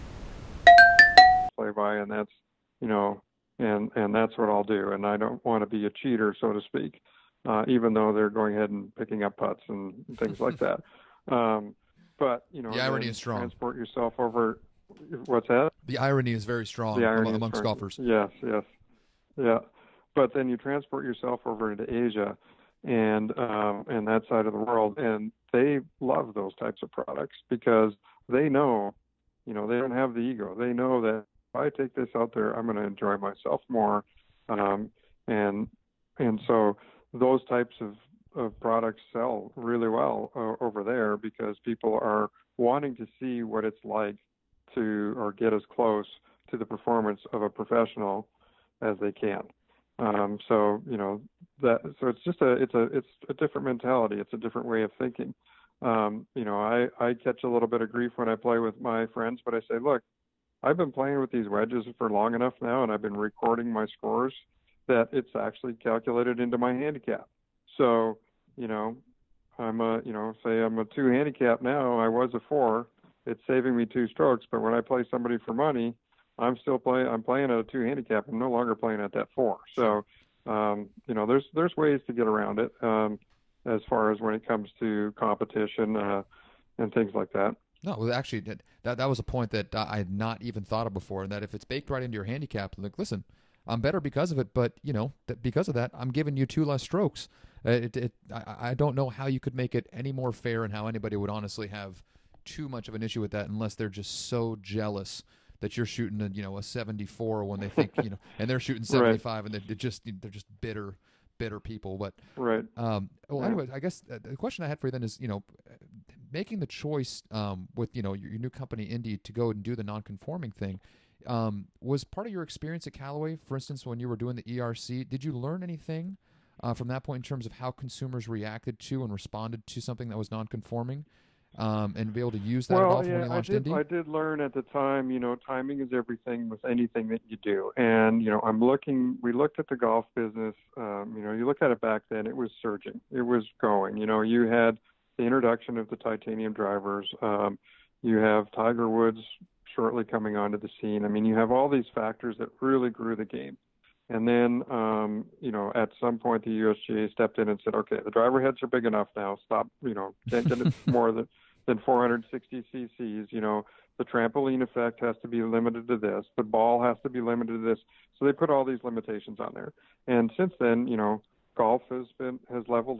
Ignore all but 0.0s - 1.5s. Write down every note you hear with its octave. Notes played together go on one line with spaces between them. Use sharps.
F5
G6
A6
F#5